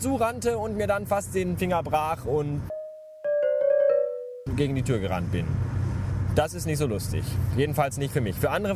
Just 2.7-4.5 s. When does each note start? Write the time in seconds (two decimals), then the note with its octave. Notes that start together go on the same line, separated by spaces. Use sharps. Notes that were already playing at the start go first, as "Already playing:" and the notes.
Already playing: D#5
3.24 D5
3.43 C5
3.61 C#5
3.70 D5
3.80 C#5
3.90 B4